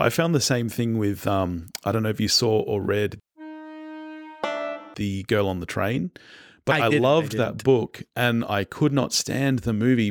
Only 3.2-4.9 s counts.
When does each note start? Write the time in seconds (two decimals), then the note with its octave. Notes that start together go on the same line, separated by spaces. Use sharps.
3.38 D#4
4.44 D4 E5